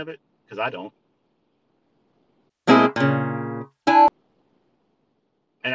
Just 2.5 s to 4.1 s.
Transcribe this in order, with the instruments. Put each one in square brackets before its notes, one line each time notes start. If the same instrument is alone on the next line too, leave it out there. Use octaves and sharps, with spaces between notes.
[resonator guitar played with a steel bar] B2 G#3 A#3 C4 E4 G#4
A#2 C#3
D4 E4 G#5